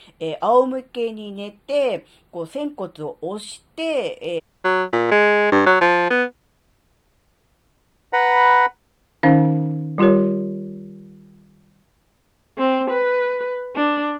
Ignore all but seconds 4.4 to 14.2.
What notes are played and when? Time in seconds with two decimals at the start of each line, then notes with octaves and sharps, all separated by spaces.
4.65 F#3
4.93 A#2
5.12 G#3
5.52 G2
5.66 F#3
5.81 F3
6.10 B3
8.13 B4 F#5 A#5 B5
9.23 D#3 C#4 D#4 C5 F5
9.98 G3 F4 G4 A#4 C#5
12.58 C4
12.90 B4
13.76 D4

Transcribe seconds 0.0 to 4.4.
えー、仰向けに寝て、こう仙骨を押して、